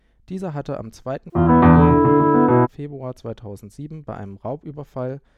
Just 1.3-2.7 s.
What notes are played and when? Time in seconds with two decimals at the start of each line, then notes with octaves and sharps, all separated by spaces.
1.35 E2 F4
1.48 B3 E4
1.62 E2 D4
1.76 D3 E4
1.90 D3
2.05 D3
2.20 D3
2.34 B3
2.48 B2 E4